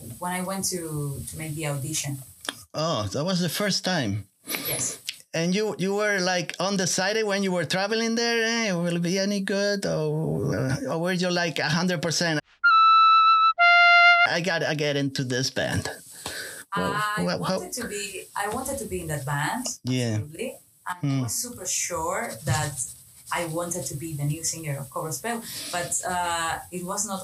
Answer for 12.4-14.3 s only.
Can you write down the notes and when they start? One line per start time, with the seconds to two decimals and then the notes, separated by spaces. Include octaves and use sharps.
12.64 F6
12.70 E6
13.58 F5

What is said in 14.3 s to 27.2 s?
I got to get into this band. Well, I well, how- wanted to be I wanted to be in that band. Yeah. Absolutely. And I hmm. was super sure that I wanted to be the new singer of Cobra Spell, but uh, it was not